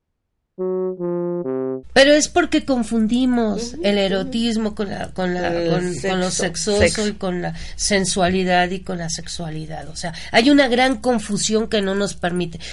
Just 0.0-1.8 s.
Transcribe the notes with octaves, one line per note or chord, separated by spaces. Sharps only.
F#3
F3
C3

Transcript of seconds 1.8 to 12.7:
Pero es porque confundimos el erotismo con, la, con, la, con, lo sexoso y con la sensualidad y con la sexualidad. O sea, hay una gran confusión que no nos permite.